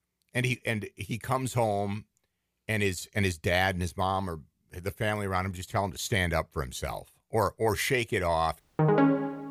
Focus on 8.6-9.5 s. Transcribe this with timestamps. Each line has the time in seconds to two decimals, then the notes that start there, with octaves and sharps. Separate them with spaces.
8.79 D#3
8.88 G#3
8.98 C#4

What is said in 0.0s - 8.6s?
and he and he comes home, and his and his dad and his mom or the family around him just tell him to stand up for himself or or shake it off.